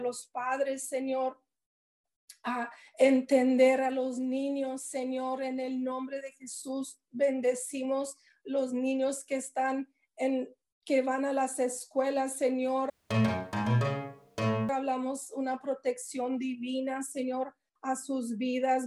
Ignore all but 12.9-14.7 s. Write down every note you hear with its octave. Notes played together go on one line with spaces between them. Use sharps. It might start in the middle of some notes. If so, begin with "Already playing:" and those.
A2
F#2
G#2
B2
C#3
A2